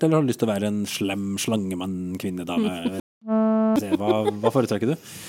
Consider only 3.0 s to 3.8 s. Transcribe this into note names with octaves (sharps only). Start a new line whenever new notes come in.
A3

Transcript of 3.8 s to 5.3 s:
Hva, hva foretrekker du?